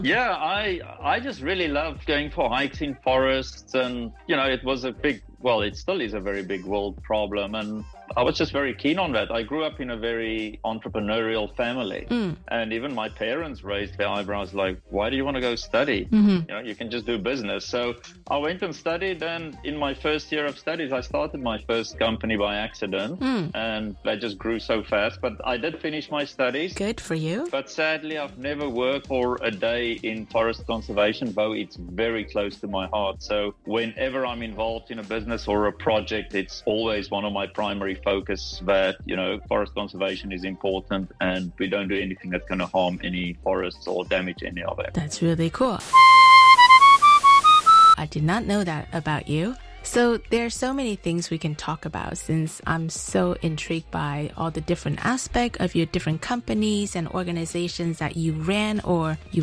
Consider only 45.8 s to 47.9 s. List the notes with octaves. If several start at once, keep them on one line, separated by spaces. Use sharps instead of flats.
C6
B5
C6
C#6
D6
C#6
D#6
E6